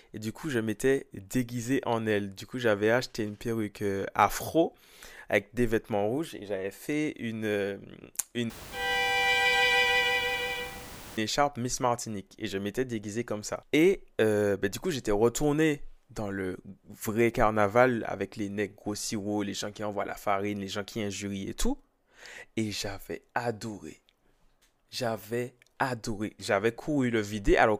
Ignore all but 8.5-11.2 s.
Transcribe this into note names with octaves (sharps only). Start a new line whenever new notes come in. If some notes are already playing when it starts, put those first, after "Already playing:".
B4 G5